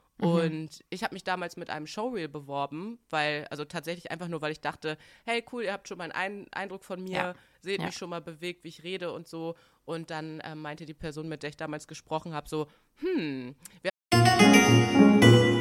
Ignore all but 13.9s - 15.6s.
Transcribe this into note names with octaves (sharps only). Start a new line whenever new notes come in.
A#2 F4
F#4
G#3 C#4 G#4
A#4
A#2
G#3 C#4
A#2 B4